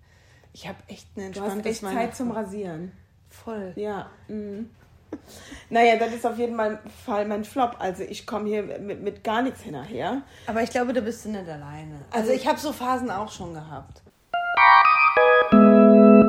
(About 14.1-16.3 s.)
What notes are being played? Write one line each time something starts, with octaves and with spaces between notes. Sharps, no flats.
F5
G5 A#5 B5 C#6 D6
D6 D#6
B4 D#5 G#5
G#3 B3 E5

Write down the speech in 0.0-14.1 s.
Ich habe echt ein Du hast entspanntes echt Zeit zum Rasieren. Voll. Ja. Mhm. Naja, das ist auf jeden Fall mein Flop. Also ich komme hier mit, mit gar nichts hinterher. Aber ich glaube, da bist du nicht alleine. Also ich habe so Phasen auch schon gehabt.